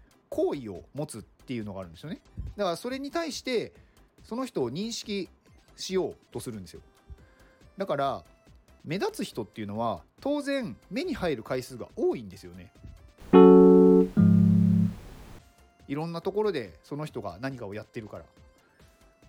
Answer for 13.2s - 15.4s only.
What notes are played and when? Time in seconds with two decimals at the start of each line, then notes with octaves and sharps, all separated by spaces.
13.33 F#3 C#4 F#4 A4
14.17 G#2 F3 G#3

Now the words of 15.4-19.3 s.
いろんなところでその人が何かをやってるから。